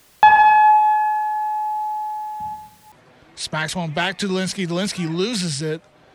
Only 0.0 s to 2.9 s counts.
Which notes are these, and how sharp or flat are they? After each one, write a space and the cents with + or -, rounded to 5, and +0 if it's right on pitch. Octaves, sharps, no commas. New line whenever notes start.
G#5 +45